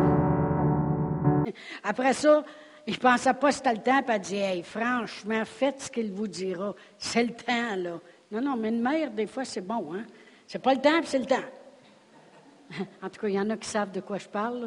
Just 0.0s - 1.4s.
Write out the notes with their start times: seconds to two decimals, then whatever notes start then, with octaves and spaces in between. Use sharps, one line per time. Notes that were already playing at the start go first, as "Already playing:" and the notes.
Already playing: F1 D#2 D3 F#3
0.57 F1 D#2 D3 F#3
1.24 D3 F#3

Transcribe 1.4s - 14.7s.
Après ça, il ne pensait pas que c'était le temps, puis elle dit, hey, franchement, faites ce qu'il vous dira. C'est le temps, là. Non, non, mais une mère, des fois, c'est bon, hein. C'est pas le temps, puis c'est le temps. En tout cas, il y en a qui savent de quoi je parle.